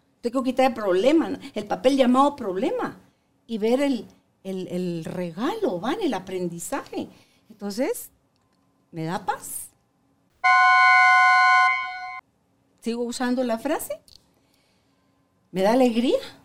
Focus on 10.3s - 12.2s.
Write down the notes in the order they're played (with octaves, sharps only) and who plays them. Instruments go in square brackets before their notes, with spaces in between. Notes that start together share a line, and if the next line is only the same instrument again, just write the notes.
[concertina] F#5 C6